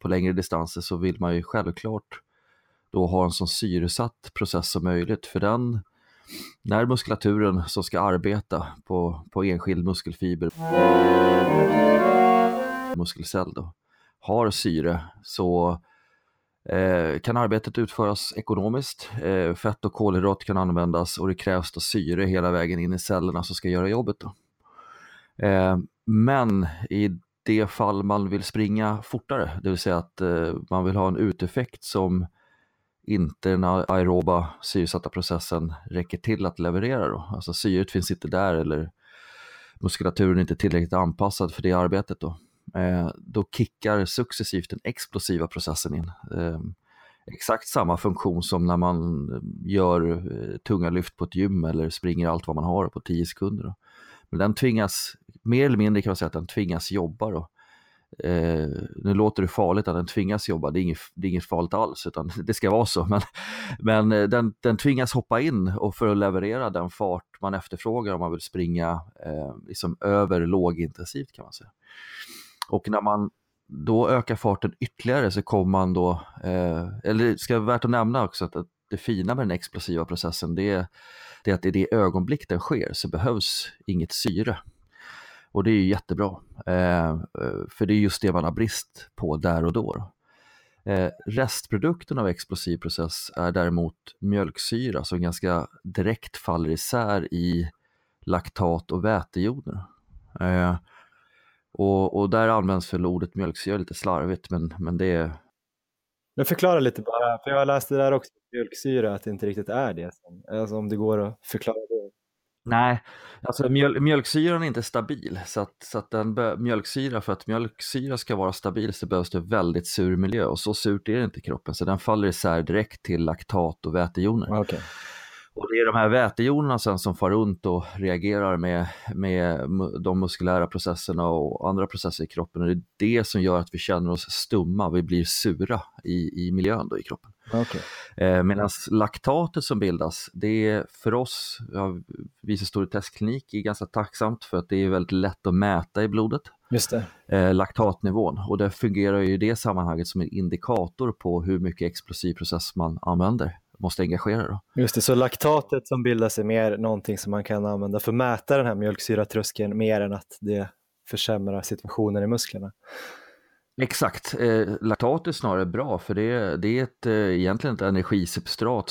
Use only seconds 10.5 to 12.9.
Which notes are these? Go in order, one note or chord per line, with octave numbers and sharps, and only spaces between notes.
E3
F#2 F3 F#3 C4 F4 B4
D#2 D#3 G3 D#4
D2 D#4 F4 D5
F#3 A#3 F#4 F5
C4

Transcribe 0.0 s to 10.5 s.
på längre distanser så vill man ju självklart då ha en så syresatt process som möjligt för den när muskulaturen som ska arbeta på, på enskild muskelfiber,